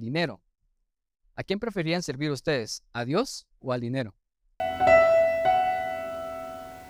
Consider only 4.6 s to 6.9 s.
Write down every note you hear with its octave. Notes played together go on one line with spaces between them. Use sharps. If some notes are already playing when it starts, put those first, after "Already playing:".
Already playing: E5 F#5
F#5
E5
F#5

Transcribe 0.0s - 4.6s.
dinero. ¿A quién preferían servir ustedes? ¿A Dios o al dinero?